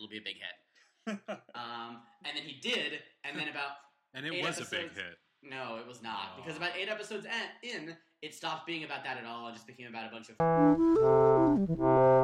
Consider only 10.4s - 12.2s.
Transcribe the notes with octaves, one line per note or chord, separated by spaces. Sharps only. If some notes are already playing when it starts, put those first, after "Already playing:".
Already playing: E3
D4
E4
C3 A4
E4
D4
G3
E3
C3 E4
C5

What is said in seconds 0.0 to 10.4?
it'll be a big hit. Um, and then he did, and then about And it Eight was a big hit. No, it was not. Aw. Because about eight episodes in, it stopped being about that at all and just became about a bunch of